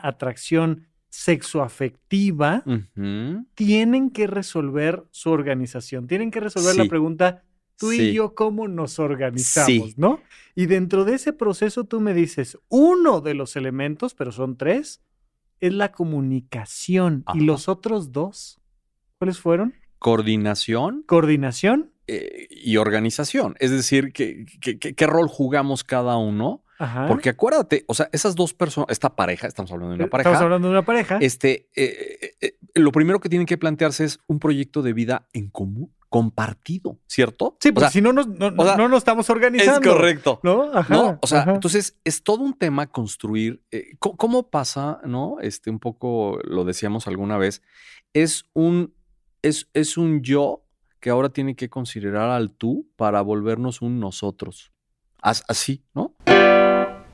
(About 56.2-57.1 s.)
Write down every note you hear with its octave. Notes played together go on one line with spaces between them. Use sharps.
G3 B3 F4